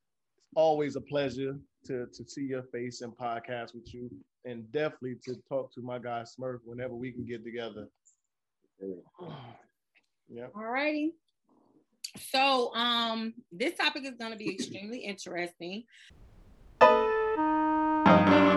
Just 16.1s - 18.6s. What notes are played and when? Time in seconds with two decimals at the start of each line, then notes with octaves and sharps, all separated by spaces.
16.81 A4 B4 D#5 A5
17.37 D#4
18.06 G2 B2 F3 D#5
18.27 F#2 A#2 D4